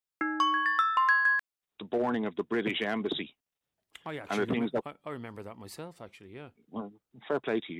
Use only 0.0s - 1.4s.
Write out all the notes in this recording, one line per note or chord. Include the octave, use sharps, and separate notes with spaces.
D#4
C#6
G#6
A6
E6
C6
G#6
G#6